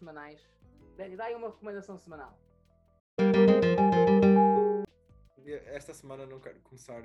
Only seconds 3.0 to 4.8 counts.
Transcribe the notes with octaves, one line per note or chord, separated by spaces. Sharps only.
G3 A#3 A#4
G3 A#3 A#4
G#3 C4
F3 A#4
G3 G#5
F3 A#4
G3
A#4
G3
G#5
G#4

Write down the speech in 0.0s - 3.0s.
semanais. Dani, dá aí uma recomendação semanal.